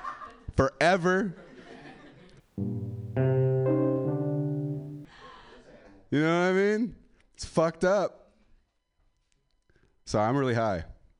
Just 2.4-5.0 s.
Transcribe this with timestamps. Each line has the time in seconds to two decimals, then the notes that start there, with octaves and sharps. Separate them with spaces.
2.58 G2 A#2
3.17 C3
3.66 C#4 D#4 C5
4.05 D3 D4